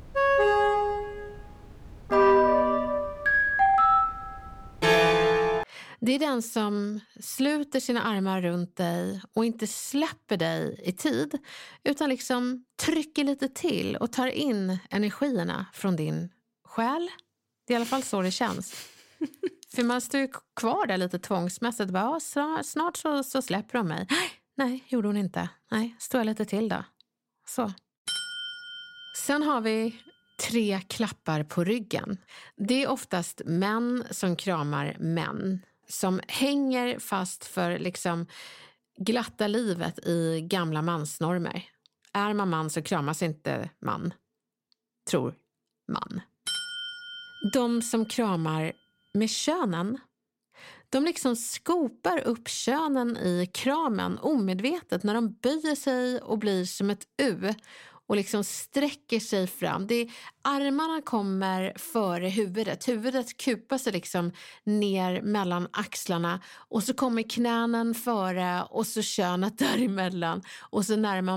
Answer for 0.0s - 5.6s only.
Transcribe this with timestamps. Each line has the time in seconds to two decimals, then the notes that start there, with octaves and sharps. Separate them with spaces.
0.16 C#5
0.39 G#4
2.11 B3 G4 D#5 B5
2.46 D5
3.26 G#6
3.59 G5
3.78 E6
4.82 E3 F3 A4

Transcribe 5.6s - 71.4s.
Det är den som sluter sina armar runt dig och inte släpper dig i tid, utan liksom trycker lite till och tar in energierna från din själ. Det är i alla fall så det känns. För man står ju kvar där lite tvångsmässigt. Bara, snart så, så släpper de mig. Nej, gjorde hon inte. Nej, står jag lite till då. Så. Sen har vi tre klappar på ryggen. Det är oftast män som kramar män. Som hänger fast för liksom glatta livet i gamla mansnormer. Är man man så kramas inte man. Tror man. De som kramar med könen. De liksom skopar upp könen i kramen omedvetet när de böjer sig och blir som ett U och liksom sträcker sig fram. Det är, armarna kommer före huvudet. Huvudet kupar sig liksom ner mellan axlarna och så kommer knänen före och så könet däremellan och så närmar